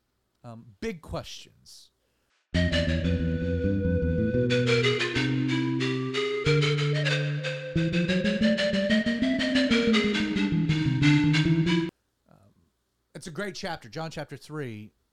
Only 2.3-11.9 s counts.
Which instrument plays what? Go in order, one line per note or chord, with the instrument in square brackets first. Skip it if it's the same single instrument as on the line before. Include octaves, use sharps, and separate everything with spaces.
[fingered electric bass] F2 [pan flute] D#5
[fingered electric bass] E2 [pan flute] D5
[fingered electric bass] E2 [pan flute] C#5
[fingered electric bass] F2 [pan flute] B4
[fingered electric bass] E2
F2
G2
F2
E2
A2
B2
[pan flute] B4
A#4
G#4
F4
[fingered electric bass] C3 [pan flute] D#4
[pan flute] E4
G4
G#4
[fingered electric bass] D3 [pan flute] A#4
[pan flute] A4
A4
D#5
C#5
C5
C5
[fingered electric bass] E3 [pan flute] C5
[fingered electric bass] F3 [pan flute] C5
[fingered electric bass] F#3 [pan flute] C#5
[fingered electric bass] G#3 [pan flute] C#5
[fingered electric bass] A3 [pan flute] D5
[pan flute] D5
[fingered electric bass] G3 [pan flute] D5
[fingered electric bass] A3 [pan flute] D#5
[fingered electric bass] A#3 [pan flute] D#5
[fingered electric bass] C4 [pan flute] E5
[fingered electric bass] C4 [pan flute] D#5
[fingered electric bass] C4 [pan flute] D5
[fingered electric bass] A#3 [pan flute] A#4
[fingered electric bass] A3
[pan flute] G#4
[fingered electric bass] G#3
[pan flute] D#4
[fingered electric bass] G#3
[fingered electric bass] G3 [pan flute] D4
[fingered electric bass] E3
[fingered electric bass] D#3 [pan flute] D#4
[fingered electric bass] C3
[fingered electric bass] D3 [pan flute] D4
[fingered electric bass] D#3
[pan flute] D#4
[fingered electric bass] E3
[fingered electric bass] F3 [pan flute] E4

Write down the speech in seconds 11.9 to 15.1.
Um, it's a great chapter, John chapter three.